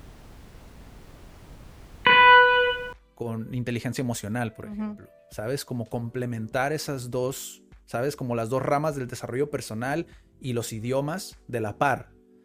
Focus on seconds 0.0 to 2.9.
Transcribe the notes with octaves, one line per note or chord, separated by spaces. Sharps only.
B4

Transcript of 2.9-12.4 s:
con inteligencia emocional, por ejemplo, ¿sabes? Como complementar esas dos, ¿sabes? Como las dos ramas del desarrollo personal y los idiomas de la par,